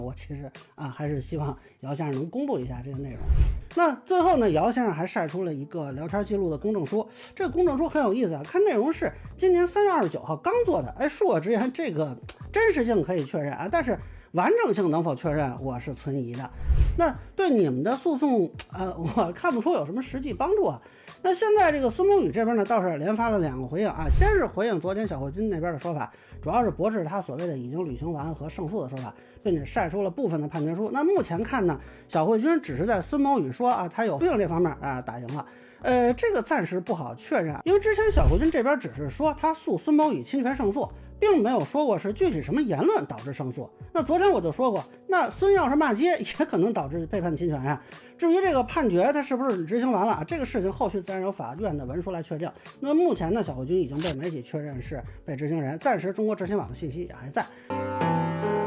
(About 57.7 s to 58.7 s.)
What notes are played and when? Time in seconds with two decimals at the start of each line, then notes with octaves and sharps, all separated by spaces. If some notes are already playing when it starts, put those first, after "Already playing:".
Already playing: G2 C4
58.01 E3
58.42 G#3